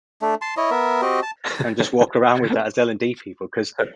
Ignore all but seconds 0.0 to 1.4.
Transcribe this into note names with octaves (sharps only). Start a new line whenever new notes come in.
A3 D4
A5 C6
E4 C#5 D#5
B3 A#4 E5
C4 F#4 G4 D#5
A5